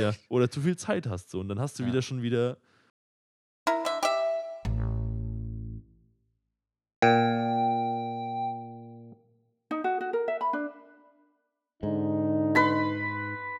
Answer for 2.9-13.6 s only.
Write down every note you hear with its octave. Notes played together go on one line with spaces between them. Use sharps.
E4 A#4
D3 E5
G4 E5
A1
A#2 G5
D#4
F#4
F#4
A#4
E5
B5
D4
G#2 D3 D#4
B4 B5 C6